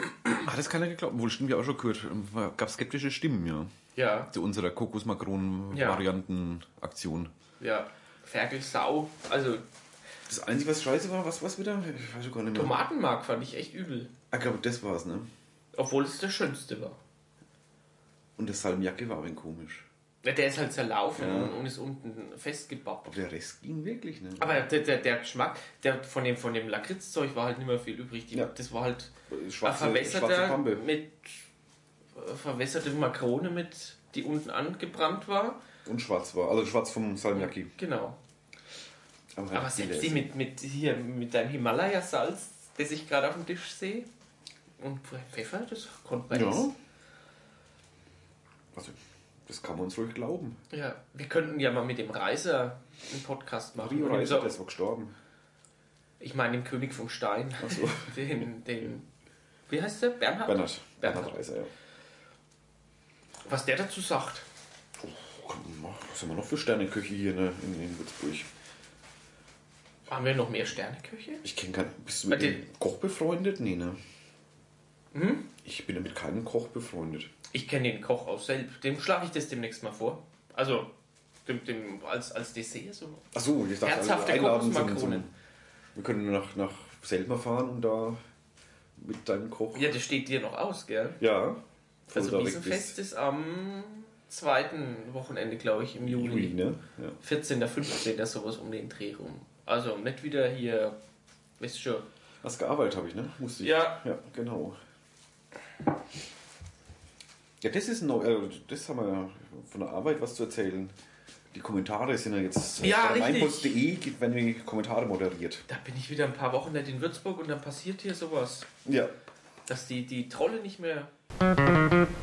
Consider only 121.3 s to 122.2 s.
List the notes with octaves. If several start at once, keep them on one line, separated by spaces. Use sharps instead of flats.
F#3
C#3
F3
D#3
F3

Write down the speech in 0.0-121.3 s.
Hat das keiner geglaubt? Wohl, stimmt ja auch schon gehört. Gab skeptische Stimmen, ja. Ja, Zu unserer Kokosmakronen-Varianten-Aktion. ja. Ferkelsau. Also Das Einzige, was scheiße war, was was wieder? Ich weiß schon gar nicht mehr. Tomatenmark fand ich echt übel. Ah, Ich glaube, das war's, ne? Obwohl es der schönste war. Und das Salmiakki war ein wenig komisch. Der ist halt zerlaufen Ja. und ist unten festgebappt. Aber der Rest ging wirklich, ne? Aber der, der, der Geschmack der von dem, von dem Lakritzzeug war halt nicht mehr viel übrig. Die, Ja. Das war halt Schwarze- verwässerter mit äh, verwässerte Makrone mit, die unten angebrannt war. Und schwarz war. Also schwarz vom Salmiakki. Genau. Aber, Aber selbst die mit, mit hier mit deinem Himalaya-Salz, das ich gerade auf dem Tisch sehe, und Pfeffer, das konnte man Ja. essen. Also, das kann man uns ruhig glauben. Ja, wir könnten ja mal mit dem Reiser einen Podcast machen. Rio Reiser, der ist wohl gestorben. Ich meine, dem König vom Stein. Ach so. Den, den, wie heißt der? Bernhard? Bernhard. Bernhard. Bernhard Reiser, ja. Was der dazu sagt. Was haben wir noch für Sterneköche hier ne, in, in Würzburg? Haben wir noch mehr Sterneköche? Ich kenne keinen. Bist du mit dem Koch befreundet? Nee, ne? Ich bin ja mit keinem Koch befreundet. Ich kenne den Koch aus Selb. Dem schlage ich das demnächst mal vor. Also, dem, dem als, als Dessert so. Ach so, ich dachte, Herzhafte also Kokosmakronen. Wir können nach, nach Selma fahren und da mit deinem Koch. Ja, das steht dir noch aus, gell? Ja. Also du Wiesenfest ist am zweiten Wochenende, glaube ich, im Juli. Juli, ne? Ja. 14., 15. sowas um den Dreh rum. Also nicht wieder hier, wisst schon. Hast gearbeitet, habe ich, ne? Musste ich. Ja. Ja, genau. Ja, das ist neu. Äh, das haben wir ja von der Arbeit was zu erzählen. Die Kommentare sind ja jetzt Ja, richtig. meinpost.de, gibt- wenn die Kommentare moderiert. Da bin ich wieder ein paar Wochen nicht in Würzburg und dann passiert hier sowas. Ja. Dass die, die Trolle nicht mehr.